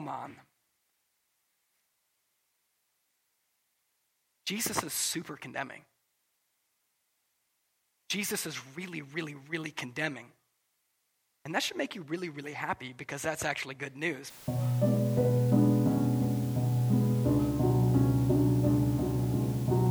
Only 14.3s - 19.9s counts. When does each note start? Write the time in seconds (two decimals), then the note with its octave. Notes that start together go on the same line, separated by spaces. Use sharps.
14.47 B2 C#5
14.81 G#3 B3 D5
15.17 B2 B4
15.52 G#3 B3 D4
15.86 B2 C#4
16.21 G#3 B3
16.56 B2
16.90 G#3 B3
17.25 C#2 D4
17.59 B2 F#3
17.94 C#2 C#4
18.29 B2 F#3 D4
18.63 C#2 D4
18.98 B2 F#3
19.33 C#2
19.67 B2 F#3